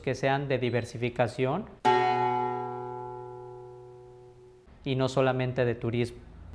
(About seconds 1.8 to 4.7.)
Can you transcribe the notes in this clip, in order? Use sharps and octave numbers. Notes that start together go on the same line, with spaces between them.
B2 F#4 G#4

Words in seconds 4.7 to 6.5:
y no solamente de turismo.